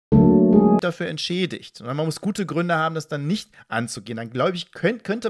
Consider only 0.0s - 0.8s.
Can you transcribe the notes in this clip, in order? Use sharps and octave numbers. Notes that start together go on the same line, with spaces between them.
D3 F#3 A3 A#3 A4
G#3 G#4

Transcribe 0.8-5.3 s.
dafür entschädigt. Und man muss gute Gründe haben, das dann nicht anzugehen. Dann glaube ich, könnt, könnte